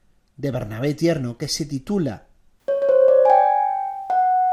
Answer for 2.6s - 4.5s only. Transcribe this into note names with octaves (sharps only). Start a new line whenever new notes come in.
C#5
C#5
C5
D5
G#5
G5
F#5